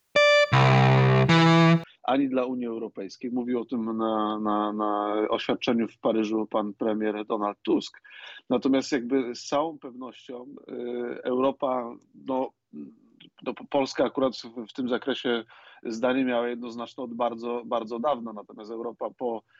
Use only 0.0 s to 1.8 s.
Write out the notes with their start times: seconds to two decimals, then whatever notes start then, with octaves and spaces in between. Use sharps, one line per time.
0.16 D5
0.53 C2
1.29 E3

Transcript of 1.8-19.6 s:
ani dla Unii Europejskiej. Mówił o tym na, na, na oświadczeniu w Paryżu pan premier Donald Tusk. Natomiast jakby z całą pewnością y, Europa, no no, Polska akurat w, w, tym zakresie zdanie miała jednoznaczne od bardzo, bardzo dawna, natomiast Europa po